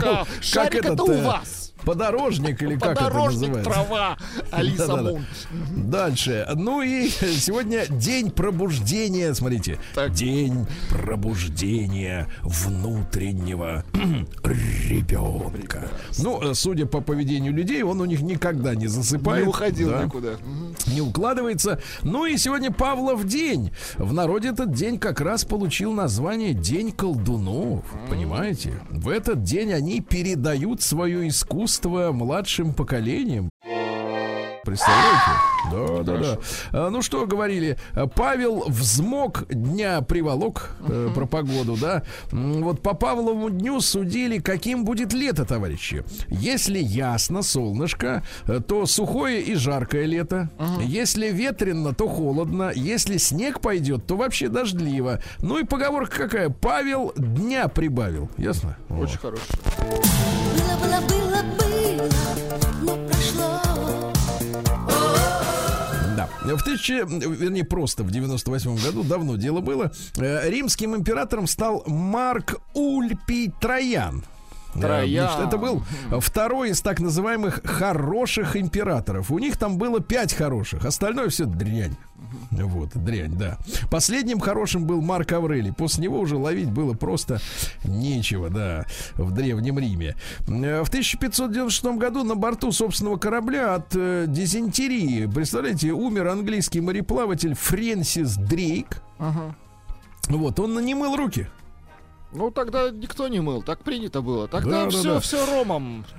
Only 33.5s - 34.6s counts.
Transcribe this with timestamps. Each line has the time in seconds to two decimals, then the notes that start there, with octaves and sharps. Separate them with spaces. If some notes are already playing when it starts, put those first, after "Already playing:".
33.66 A2 F4 A#4 F5 A5
34.07 G4 C5 D#5 G5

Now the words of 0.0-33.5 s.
как шарик это у э, вас. Подорожник или как это Подорожник, называется? трава, Алиса Да-да-да. Мун. Дальше. Ну и сегодня день пробуждения. Смотрите. Так. День пробуждения внутреннего ребенка. Ну, э, судя по поведению людей, он у них никогда не засыпает. Не уходил да, никуда. Не укладывается. Ну и сегодня Павлов день. В народе этот день как раз получил название День колдунов. Понимаете? В этот день они передают свое искусство младшим поколениям.